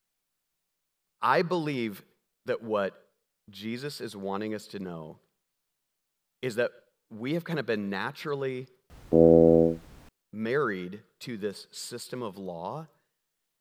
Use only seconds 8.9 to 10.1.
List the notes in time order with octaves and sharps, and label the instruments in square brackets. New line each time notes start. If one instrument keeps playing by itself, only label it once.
[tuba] E2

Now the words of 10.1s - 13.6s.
married to this system of law,